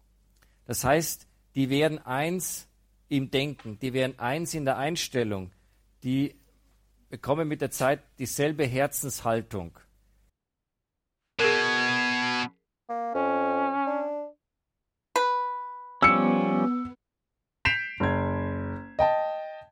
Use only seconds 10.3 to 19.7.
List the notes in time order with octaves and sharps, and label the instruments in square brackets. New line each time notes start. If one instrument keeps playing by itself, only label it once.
[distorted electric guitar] B2 [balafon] G#4 A#4 [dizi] G#6
[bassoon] A#3
[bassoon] F2 [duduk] C#4
[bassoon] D4
[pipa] B4
[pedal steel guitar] F3 G3 C#4 [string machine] B3 [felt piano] E6 C#7
[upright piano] G6 B6 C7 D7 E7 F7
F#1 G#6
D#5 G5 A5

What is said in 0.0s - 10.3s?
das heißt, die werden eins im Denken, die werden eins in der Einstellung, die bekommen mit der Zeit dieselbe Herzenshaltung.